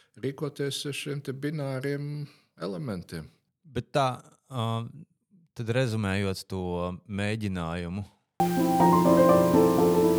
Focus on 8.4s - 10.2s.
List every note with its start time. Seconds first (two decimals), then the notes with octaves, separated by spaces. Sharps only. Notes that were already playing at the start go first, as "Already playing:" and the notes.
Already playing: F3 G5
8.57 C4 E4
8.80 F3 A#5
8.92 C6
9.05 C4 D5
9.08 E4
9.17 C5
9.29 F3 D5
9.53 C4 E4 A4
9.78 F3 A4
9.94 A4
10.03 E4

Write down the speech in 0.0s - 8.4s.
rīkoties ar šiem bināriem elementiem. Bet tā, tad rezumējot to mēģinājumu